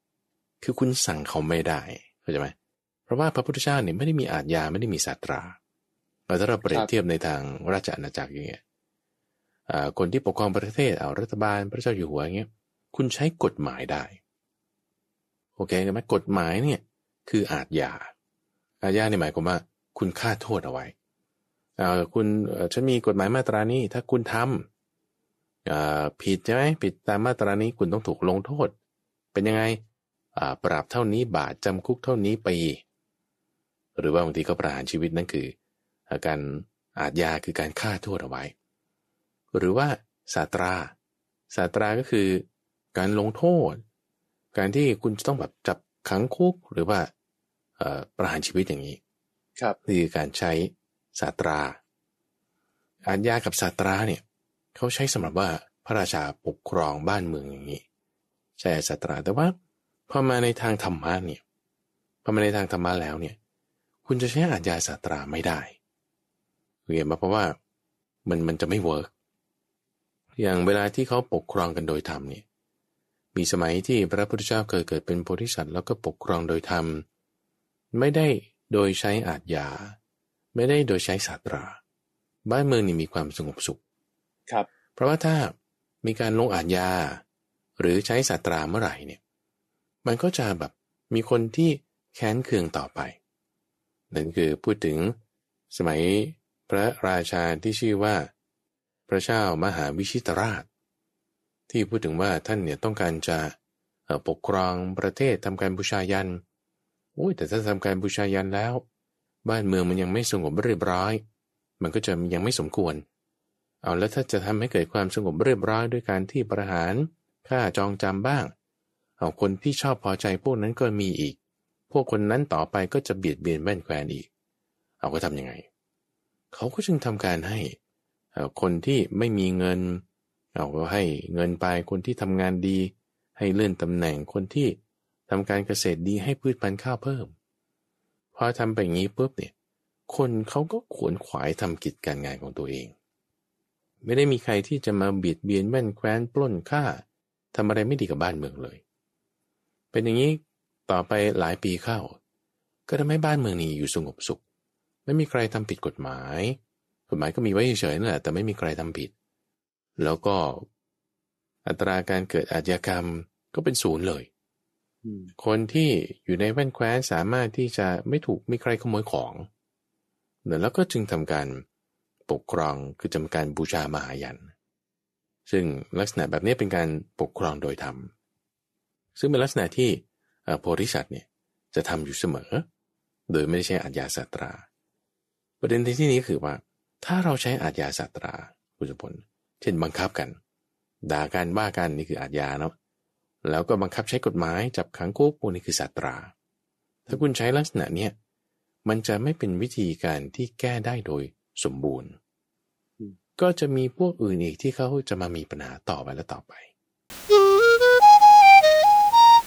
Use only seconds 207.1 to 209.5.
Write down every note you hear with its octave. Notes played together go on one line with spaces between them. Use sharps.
G#4
G4
A#4
B4
G#5
G#5
G5
D#5
G#5
A#5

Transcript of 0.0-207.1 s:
คือคุณสั่งเขาไม่ได้เข้าใจไหมเพราะว่าพระพุทธเจ้าเนี่ยไม่ได้มีอาทยาไม่ได้มีศาสตราแต่ถ้าเราเปรียบเทียบในทางราชอาณาจักรอย่างเงี้ยคนที่ปกครองประเทศเอารัฐบาลพระเจ้าอยู่หัวอย่างเงี้ยคุณใช้กฎหมายได้โอเคไหมกฎหมายเนี่ยคืออาทยาอาญาเนี่ยหมายความว่าคุณฆ่าโทษเอาไว้อ่าคุณฉันมีกฎหมายมาตรานี้ ถ้าคุณทำอ่าผิดใช่ไหมผิดตามมาตรานี้คุณต้องถูกลงโทษเป็นยังไงปรับเท่านี้บาทจำคุกเท่านี้ปีหรือว่าบางทีก็ประหารชีวิตนั่นคืออาการอาทยาคือการฆ่าโทษเอาไว้หรือว่าสาตราสาตราก็คือการลงโทษการที่คุณจะต้องแบบจับขังคุกหรือว่าเอ่อประหารชีวิตอย่างนี้ครับนี่คือการใช้สาตราอาญากับสาตราเนี่ยเขาใช้สำหรับว่าพระราชาปกครองบ้านเมืองอย่างนี้ใช้สาตราแต่ว่าพอมาในทางธรรมะเนี่ยพอมาในทางธรรมะแล้วเนี่ยคุณจะใช้อาญาสาตราไม่ได้เรียนมาเพราะว่า มันมันจะไม่ work อย่างเวลาที่เขาปกครองกันโดยธรรมเนี่ยมีสมัยที่พระพุทธเจ้าเคยเกิดเป็นโพธิสัตว์แล้วก็ปกครองโดยธรรมไม่ได้โดยใช้อาญาไม่ได้โดยใช้ศาสตราบ้านเมืองนี่มีความสงบสุขครับ เพราะว่าถ้ามีการลงอาญาหรือใช้ศาสตราเมื่อไหร่เนี่ยมันก็จะแบบมีคนที่แค้นเคืองต่อไปนั่นคือพูดถึงสมัยพระราชาที่ชื่อว่าพระเจ้ามหาวิชิตราชที่พูดถึงว่าท่านเนี่ยต้องการจะปกครองประเทศทำการบูชายันโอ้ยแต่ถ้าทำการบูชายันแล้วบ้านเมืองมันยังไม่สงบเรียบร้อยมันก็จะยังไม่สมควรเอาแล้วถ้าจะทำให้เกิดความสงบเรียบร้อยด้วยการที่ประหารฆ่าจองจำบ้างเอาคนที่ชอบพอใจพวกนั้นก็มีอีกพวกคนนั้นต่อไปก็จะเบียดเบียนแม่นแควนอีกเอาก็ทำยังไงเขาก็จึงทำการให้คนที่ไม่มีเงินเอาก็ให้เงินไปคนที่ทำงานดีให้เลื่อนตำแหน่งคนที่ทำการเกษตรดีให้พืชพันธุ์ข้าวเพิ่มพอทำไปอย่างนี้ปุ๊บเนี่ยคนเขาก็ขวนขวายทำกิจการงานของตัวเองไม่ได้มีใครที่จะมาเบียดเบียนแม่นแคว้นปล้นฆ่าทำอะไรไม่ดีกับบ้านเมืองเลยเป็นอย่างนี้ต่อไปหลายปีเข้าก็ทำให้บ้านเมืองนี้อยู่สงบสุขไม่มีใครทำผิดกฎหมายกฎหมายก็มีไว้เฉยๆนั่นแหละแต่ไม่มีใครทำผิดแล้วก็อัตราการเกิดอาชญากรรมก็เป็นศูนย์เลยคนที่อยู่ในแว่นแคว้นสามารถที่จะไม่ถูกมีใครขโมยของแล้วก็จึงทำการปกครองคือทำการบูชามหายันซึ่งลักษณะแบบนี้เป็นการปกครองโดยธรรมซึ่งเป็นลักษณะที่โพธิสัตว์เนี่ยจะทำอยู่เสมอโดยไม่ใช่อาญาสัตราประเด็นที่นี้คือว่าถ้าเราใช้อาญาสัตราคุณสมพลเช่นบังคับกันด่ากันว่ากันนี่คืออาญาเนาะแล้วก็บังคับใช้กฎหมายจับขังคุกพวกนี้คือสัตราถ้าคุณใช้ลักษณะเนี้ยมันจะไม่เป็นวิธีการที่แก้ได้โดยสมบูรณ์ก็จะมีพวกอื่นอีกที่เขาจะมามีปัญหาต่อไปและต่อไป